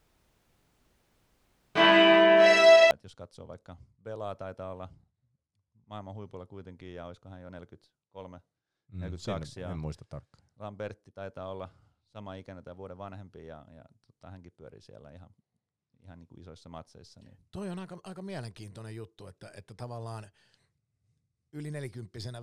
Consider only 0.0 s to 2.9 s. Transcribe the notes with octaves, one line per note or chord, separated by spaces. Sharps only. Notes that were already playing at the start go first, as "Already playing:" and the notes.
G3 A3 E4
E5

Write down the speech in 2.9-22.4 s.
että jos katsoo vaikka Belaa taitaa olla maailman huipulla kuitenkin, ja olisiko hän jo 43, mm, 42. Ja en muista tarkkaan. Lambertti taitaa olla sama ikäinen tai vuoden vanhempi, ja, ja tota, hänkin pyörii siellä ihan, ihan niin kuin isoissa matseissa. Niin. Toi on aika, aika mielenkiintoinen juttu, että, että tavallaan yli nelikymppisenä